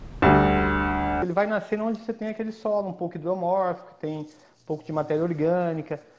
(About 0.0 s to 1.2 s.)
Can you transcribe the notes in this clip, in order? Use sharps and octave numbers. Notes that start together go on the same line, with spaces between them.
D2 D3 G3